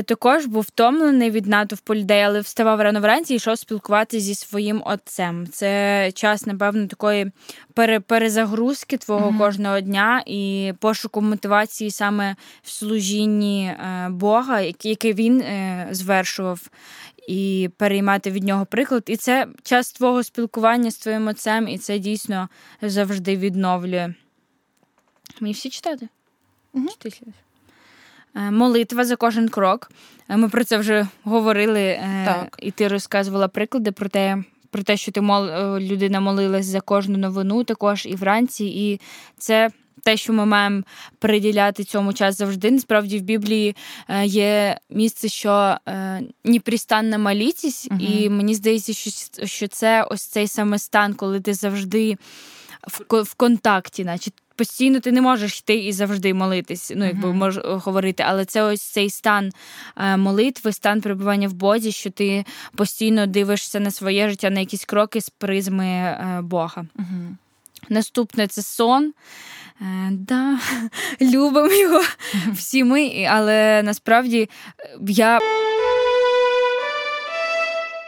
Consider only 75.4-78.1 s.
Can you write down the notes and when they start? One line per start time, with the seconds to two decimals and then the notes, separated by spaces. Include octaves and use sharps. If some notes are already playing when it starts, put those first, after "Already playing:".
Already playing: A4
75.82 B4
76.81 D5
77.30 E5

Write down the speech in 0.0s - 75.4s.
також був втомлений від натовпу людей, але вставав рано вранці і йшов спілкуватися зі своїм отцем. Це час, напевно, такої перезагрузки твого mm-hmm. кожного дня і пошуку мотивації саме в служінні е, Бога, який він е, звершував. І переймати від нього приклад. І це час твого спілкування з твоїм отцем, і це дійсно завжди відновлює. Мені всі читати? Угу. Читати. Е, молитва за кожен крок. Е, ми про це вже говорили, е, так. і ти розказувала приклади про те, про те, що ти мол людина молилась за кожну новину, також і вранці. І це те, що ми маємо приділяти цьому час завжди. Насправді в Біблії є місце, що непристанна молітість, угу. і мені здається, що що це ось цей саме стан, коли ти завжди в в контакті, наче постійно ти не можеш йти і завжди молитись, ну якби мож говорити, але це ось цей стан е, молитви, стан перебування в Бозі, що ти постійно дивишся на своє життя, на якісь кроки з призми е, Бога. uh Наступне це сон. Е, да, Любимо його всі ми, але насправді я